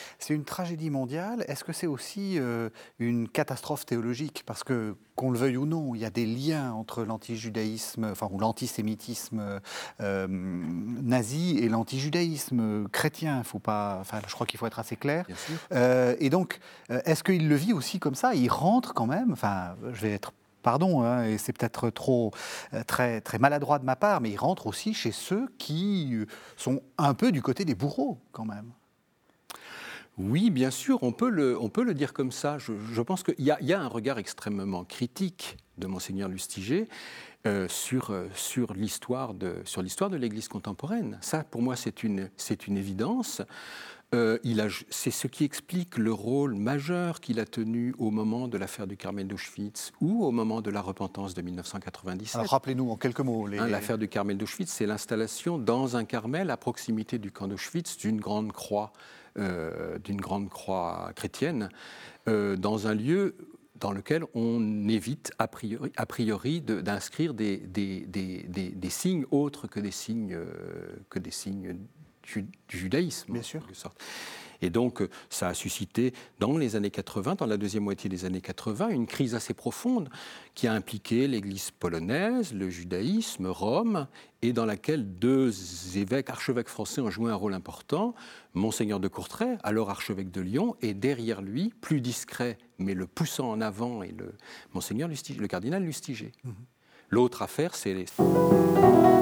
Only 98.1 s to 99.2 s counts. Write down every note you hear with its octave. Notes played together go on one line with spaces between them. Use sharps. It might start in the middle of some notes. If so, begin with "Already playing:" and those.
F#2 C#3 E3 F#4
B4
F#2 E3 G4
G4
C#2 B2 F#4
E4
F#4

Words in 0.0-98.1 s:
C'est une tragédie mondiale. Est-ce que c'est aussi euh, une catastrophe théologique? Parce que, qu'on le veuille ou non, il y a des liens entre l'antijudaïsme, enfin, ou l'antisémitisme euh, nazi et l'antijudaïsme chrétien. Faut pas, enfin, je crois qu'il faut être assez clair. et donc, est-ce qu'il le vit aussi comme ça? Il rentre quand même, enfin, je vais être pardon, hein, et c'est peut-être trop euh, très, très maladroit de ma part, mais il rentre aussi chez ceux qui euh, sont un peu du côté des bourreaux quand même. Oui, bien sûr, on peut le, on peut le dire comme ça. Je, pense qu'il y, a un regard extrêmement critique de monseigneur Lustiger euh, sur, sur l'histoire de l'Église contemporaine. Ça, pour moi, c'est une, une évidence. Euh, c'est ce qui explique le rôle majeur qu'il a tenu au moment de l'affaire du Carmel d'Auschwitz ou au moment de la repentance de 1997. Rappelez-nous en quelques mots. Hein, l'affaire du Carmel d'Auschwitz, c'est l'installation dans un Carmel à proximité du camp d'Auschwitz d'une grande croix, euh, d'une grande croix chrétienne, euh, dans un lieu dans lequel on évite a priori, a priori d'inscrire des, des, des, des, signes autres que des signes, que des signes du, judaïsme. Bien sûr. Et donc, euh, ça a suscité, dans les années 80, dans la deuxième moitié des années 80, une crise assez profonde qui a impliqué l'Église polonaise, le judaïsme, Rome, et dans laquelle deux évêques, archevêques français ont joué un rôle important. Monseigneur de Courtrai, alors archevêque de Lyon, et derrière lui, plus discret, mais le poussant en avant, et le Monseigneur Lustiger, le cardinal Lustiger. Mhm. L'autre affaire, c'est